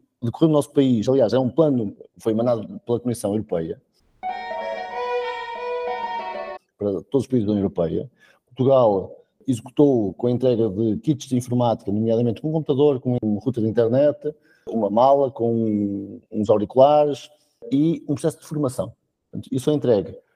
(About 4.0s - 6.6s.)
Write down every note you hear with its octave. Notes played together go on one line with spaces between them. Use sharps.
F#5
A#4 G5
E5
A#4 C#5
E5
F#5
B4 F#5
A#4
B4 E5
A#4 F#5
A#5
F#4 E5
D5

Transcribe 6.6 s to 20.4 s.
para todos os países da União Europeia. Portugal executou com a entrega de kits de informática, nomeadamente com um computador, com um router de internet, uma mala com uns auriculares e um processo de formação. Isso é entregue